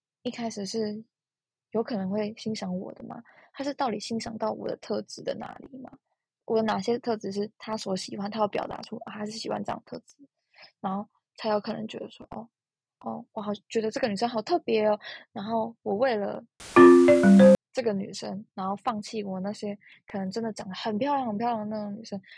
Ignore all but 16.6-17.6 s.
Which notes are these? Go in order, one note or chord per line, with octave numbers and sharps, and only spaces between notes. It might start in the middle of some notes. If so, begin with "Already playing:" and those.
C4 F4
D5
G3
C5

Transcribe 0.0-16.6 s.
一开始是有可能会欣赏我的吗？他是到底欣赏到我的特质的哪里吗？我有哪些特质是他所喜欢，他要表达出他是喜欢这样特质，然后才有可能觉得说，哦哦，我好觉得这个女生好特别哦，然后我为了